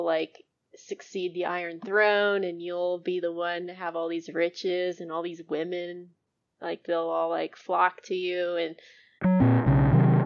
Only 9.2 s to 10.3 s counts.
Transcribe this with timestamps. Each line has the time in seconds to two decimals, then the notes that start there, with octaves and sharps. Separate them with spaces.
9.24 F#3
9.40 A#2 C4
9.66 B1 C#3
9.93 C3 D#3 F#3